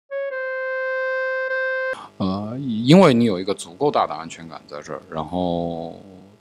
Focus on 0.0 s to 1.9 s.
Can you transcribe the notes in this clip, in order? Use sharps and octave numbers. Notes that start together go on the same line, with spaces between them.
C#5
C5
C5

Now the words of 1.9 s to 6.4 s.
呃，因为你有一个足够大的安全感在这儿，然后